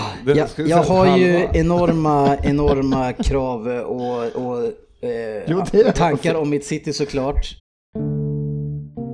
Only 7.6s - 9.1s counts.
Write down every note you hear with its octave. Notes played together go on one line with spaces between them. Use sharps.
D2 D3 A3
C3 A#3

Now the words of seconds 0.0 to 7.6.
Jag, jag har ju enorma, enorma krav och, och eh, Jo, tankar om mitt city såklart.